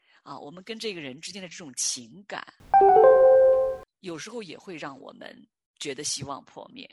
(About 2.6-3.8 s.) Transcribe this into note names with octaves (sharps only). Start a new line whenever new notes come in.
G5
G4
F#5
A4
C5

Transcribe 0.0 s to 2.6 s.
啊，我们跟这个人之间的这种情感，